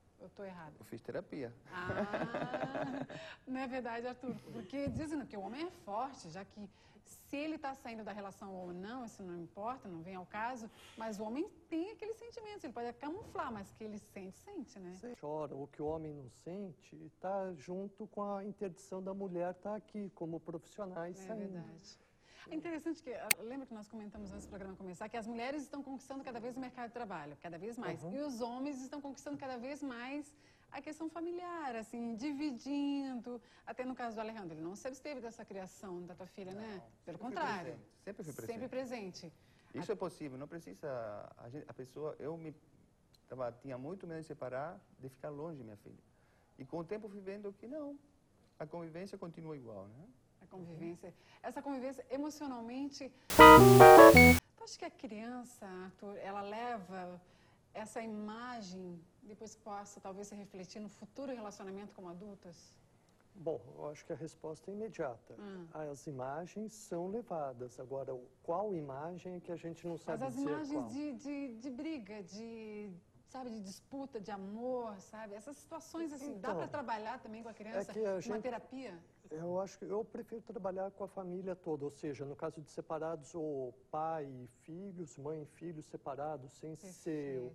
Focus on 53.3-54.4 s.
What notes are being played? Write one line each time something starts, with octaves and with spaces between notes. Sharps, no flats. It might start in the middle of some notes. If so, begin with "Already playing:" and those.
B1 D#4 A#4 B5 D#6 F6
B2 G4
F#4 A#4 D#5 G5
E4 A4 C#5 D5
E2 B3 C#7